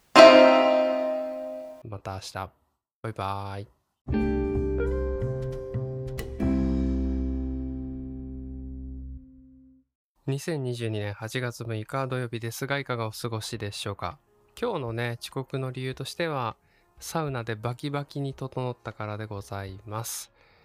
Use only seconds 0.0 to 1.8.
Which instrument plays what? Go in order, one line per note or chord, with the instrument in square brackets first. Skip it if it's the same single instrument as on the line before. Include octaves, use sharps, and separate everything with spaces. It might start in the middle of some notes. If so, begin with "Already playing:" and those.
[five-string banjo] C4 D#4 F4 D#5 E5